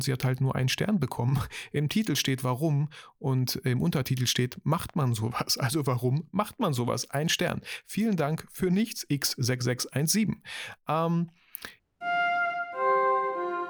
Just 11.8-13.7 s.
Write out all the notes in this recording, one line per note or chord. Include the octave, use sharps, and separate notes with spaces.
F5
G4 C5
F4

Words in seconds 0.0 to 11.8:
Sie hat halt nur einen Stern bekommen. Im Titel steht Warum und im Untertitel steht Macht man sowas? Also warum macht man sowas? Ein Stern. Vielen Dank für nichts, X6617. Ähm,